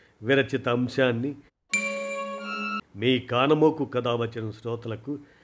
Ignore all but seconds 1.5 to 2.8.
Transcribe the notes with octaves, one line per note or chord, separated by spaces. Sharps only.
G#3 C#5 D7
E6 F6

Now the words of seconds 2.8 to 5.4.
మీ కానమోకు కథావచన శ్రోతలకు